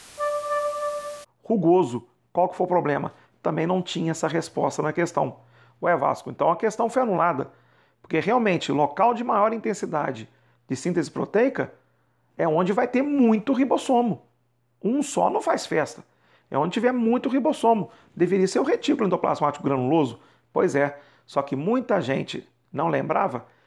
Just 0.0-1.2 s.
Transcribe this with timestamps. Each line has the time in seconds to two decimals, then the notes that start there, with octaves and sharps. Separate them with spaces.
0.19 D5
0.49 D5
0.80 D5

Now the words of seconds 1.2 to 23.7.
rugoso. Qual que foi o problema? Também não tinha essa resposta na questão. Ué, Vasco, então a questão foi anulada. Porque realmente, local de maior intensidade de síntese proteica é onde vai ter muito ribossomo. Um só não faz festa. É onde tiver muito ribossomo. Deveria ser o retículo endoplasmático granuloso. Pois é, só que muita gente não lembrava